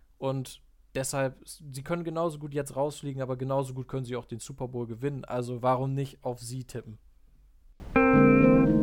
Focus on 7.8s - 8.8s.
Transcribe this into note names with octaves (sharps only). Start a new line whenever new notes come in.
C4 A#4
D3 G#3 A#3
E3 A#3 C5
A3 D#4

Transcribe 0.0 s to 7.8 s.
Und deshalb, sie können genauso gut jetzt rausfliegen, aber genauso gut können sie auch den Super Bowl gewinnen. Also warum nicht auf sie tippen?